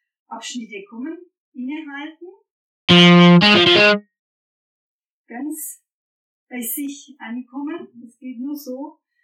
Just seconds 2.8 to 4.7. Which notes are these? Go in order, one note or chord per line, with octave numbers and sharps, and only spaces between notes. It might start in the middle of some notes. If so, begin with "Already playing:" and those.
F3
G#3
F3
F3
G#3